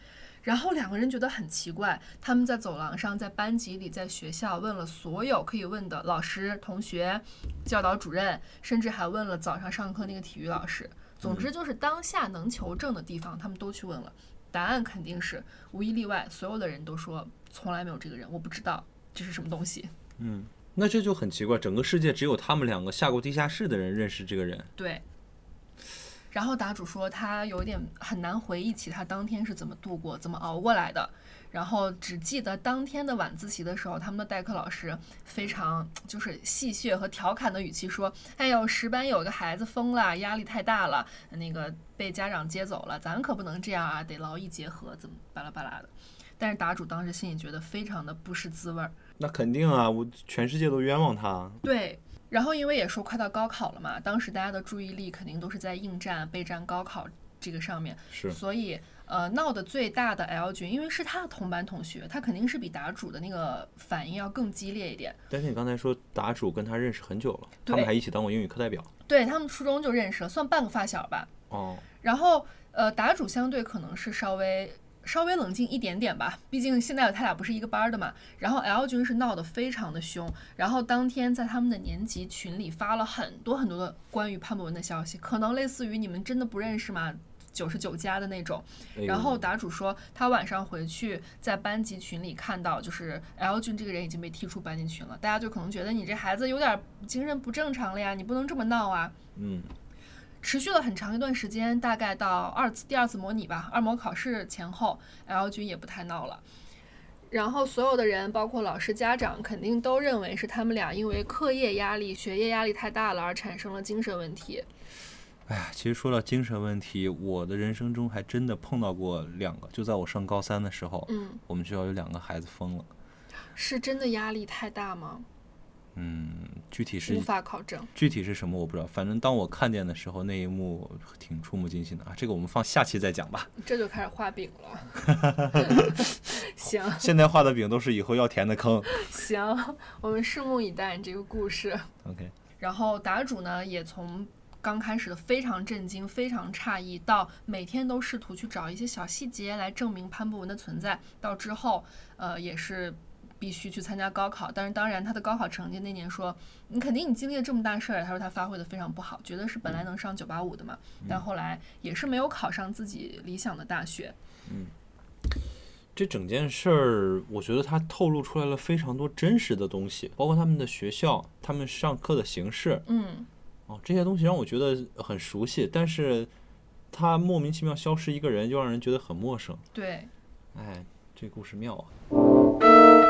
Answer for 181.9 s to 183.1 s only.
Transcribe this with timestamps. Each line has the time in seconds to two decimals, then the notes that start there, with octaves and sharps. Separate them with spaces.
182.13 A2 C3 D4
182.61 A#3 D#4 A4 E5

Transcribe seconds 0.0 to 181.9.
然后两个人觉得很奇怪，他们在走廊上、在班级里、在学校问了所有可以问的老师、同学、教导主任，甚至还问了早上上课那个体育老师。总之就是当下能求证的地方，他们都去问了。答案肯定是无一例外，所有的人都说从来没有这个人，我不知道这是什么东西。嗯，那这就很奇怪，整个世界只有他们两个下过地下室的人认识这个人。对。然后答主说他有点很难回忆起他当天是怎么度过、怎么熬过来的，然后只记得当天的晚自习的时候，他们的代课老师非常就是戏谑和调侃的语气说：“哎呦，十班有个孩子疯了，压力太大了，那个被家长接走了，咱可不能这样啊，得劳逸结合，怎么巴拉巴拉的。”但是答主当时心里觉得非常的不是滋味儿。那肯定啊，我全世界都冤枉他。对。然后因为也说快到高考了嘛，当时大家的注意力肯定都是在应战、备战高考 这个上面，是，所以呃闹得最大的 L 君，因为是他的同班同学，他肯定是比答主的那个反应要更激烈一点。但是你刚才说答主跟他认识很久了，他们还一起当过英语课代表。对他们初中就认识了，算半个发小吧。哦，然后呃答主相对可能是稍微。稍微冷静一点点吧，毕竟现在他俩不是一个班儿的嘛。然后 L 君是闹得非常的凶，然后当天在他们的年级群里发了很多很多的关于潘博文的消息，可能类似于你们真的不认识吗？九十九加的那种。然后答主说，他晚上回去在班级群里看到，就是 L 君这个人已经被踢出班级群了，大家就可能觉得你这孩子有点精神不正常了呀，你不能这么闹啊。嗯，持续了很长一段时间，大概到二次第二次模拟吧，二模考试前后，L 君也不太闹了。然后所有的人，包括老师、家长，肯定都认为是他们俩因为课业压力、学业压力太大了而产生了精神问题。哎呀，其实说到精神问题，我的人生中还真的碰到过两个。就在我上高三的时候，嗯，我们学校有两个孩子疯了。是真的压力太大吗？嗯，具体是无法考证。具体是什么我不知道，反正当我看见的时候，那一幕挺触目惊心的啊。这个我们放下期再讲吧。这就开始画饼了。行现在画的饼都是以后要填的坑。行，我们拭目以待这个故事。OK，然后答主呢，也从 刚开始的非常震惊、非常诧异，到每天都试图去找一些小细节来证明潘博文的存在，到之后，呃，也是必须去参加高考。但是当然，他的高考成绩那年说，你肯定你经历了这么大事儿，他说他发挥的非常不好，觉得是本来能上九八五的嘛，但后来也是没有考上自己理想的大学。嗯这整件事儿，我觉得他透露出来了非常多真实的东西，包括他们的学校、他们上课的形式，嗯，哦，这些东西让我觉得很熟悉，但是他莫名其妙消失一个人，又让人觉得很陌生。对。哎，这故事妙啊！